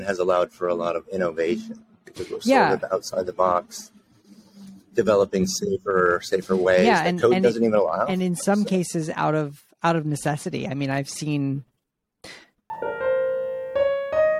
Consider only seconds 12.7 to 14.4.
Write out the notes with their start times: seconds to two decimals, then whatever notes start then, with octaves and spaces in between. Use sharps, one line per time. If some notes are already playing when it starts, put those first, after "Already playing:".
Already playing: A5 A#5
12.82 A#4
13.01 C5
13.75 C#5
14.12 D#5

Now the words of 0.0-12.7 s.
has allowed for a lot of innovation because we're Yeah. sort of outside the box, developing safer, safer ways Yeah, and- code and- doesn't even allow. and in some So- cases out of out of necessity i mean i've seen